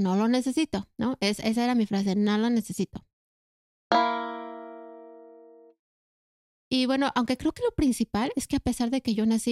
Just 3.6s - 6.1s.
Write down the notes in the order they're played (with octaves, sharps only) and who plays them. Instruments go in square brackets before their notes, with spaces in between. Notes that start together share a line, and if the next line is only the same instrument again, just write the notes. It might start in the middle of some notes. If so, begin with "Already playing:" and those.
[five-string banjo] A#3 E4